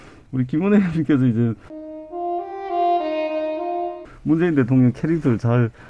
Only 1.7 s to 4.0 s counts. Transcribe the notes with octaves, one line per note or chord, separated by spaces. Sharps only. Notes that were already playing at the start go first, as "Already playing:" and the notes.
Already playing: D#4
F4
G4
F4
D#4
D#4
F4